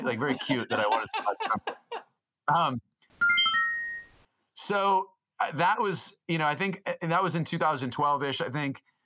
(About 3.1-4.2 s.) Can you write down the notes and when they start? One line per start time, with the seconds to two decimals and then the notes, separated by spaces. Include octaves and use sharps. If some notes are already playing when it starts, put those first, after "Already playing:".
3.21 F6
3.29 C7
3.38 G7
3.46 E6
3.54 A#6